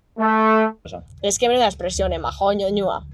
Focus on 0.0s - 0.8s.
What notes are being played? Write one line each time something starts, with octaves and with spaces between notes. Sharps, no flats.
A3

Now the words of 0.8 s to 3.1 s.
esan. Es que menuda expresión, majo, ñoñua.